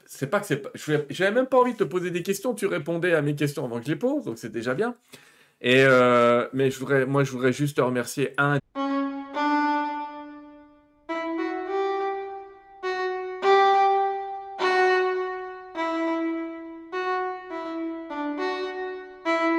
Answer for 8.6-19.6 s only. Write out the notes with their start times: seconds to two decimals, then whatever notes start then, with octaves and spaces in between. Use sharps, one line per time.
8.76 C#4
9.34 D4
11.09 E4
11.38 F#4
11.68 G4
12.84 F#4
13.42 G4
14.59 F#4
15.76 E4
16.93 F#4
17.51 E4
18.10 D4
18.39 F#4
19.26 E4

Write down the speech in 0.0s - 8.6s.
C'est pas que c'est... J'avais même pas envie de te poser des questions. Tu répondais à mes questions avant que je les pose, donc c'est déjà bien. Et euh, mais je voudrais, moi, je voudrais juste te remercier un